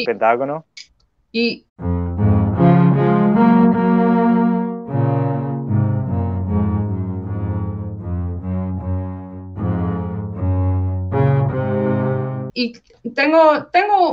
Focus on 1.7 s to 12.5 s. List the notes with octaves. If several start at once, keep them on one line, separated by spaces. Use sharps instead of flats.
F2
F2 G#2
C#3 F3
F3 G#3
F#3 A#3
F#3 A#3
A#2 C#3
G#2 C3
F#2 A#2
F2 G#2
F#2
F2 G#2
F2
F#2
F#2
F2 G#2
F#2
A#2 C#3
G#2 C3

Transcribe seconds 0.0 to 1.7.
Pentágono. Y,